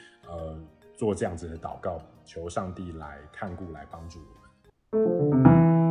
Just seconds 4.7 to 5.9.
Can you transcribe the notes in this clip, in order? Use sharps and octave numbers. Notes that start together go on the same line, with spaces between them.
A3
F3
D3
C3
E3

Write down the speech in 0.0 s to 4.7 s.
呃做这样子的祷告，求上帝来看顾，来帮助我。